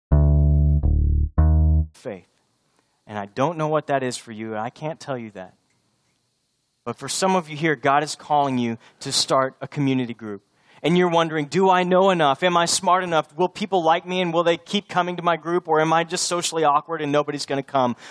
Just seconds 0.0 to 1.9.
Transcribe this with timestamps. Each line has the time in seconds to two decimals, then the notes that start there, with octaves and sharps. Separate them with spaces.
0.12 D2
0.83 D1
1.38 D#2